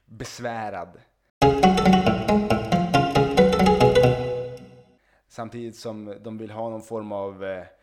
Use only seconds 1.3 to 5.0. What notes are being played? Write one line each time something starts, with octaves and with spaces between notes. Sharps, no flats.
C#3 G#4
F#3 F#4
A4
F#3
F#4
A2
G#3
A2
F3
C#3 F4
C#3 G#4
F#3 B4
A4
F#3
G#4
B2 G#4
B4
B2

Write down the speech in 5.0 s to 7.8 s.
Samtidigt som de vill ha någon form av, eh,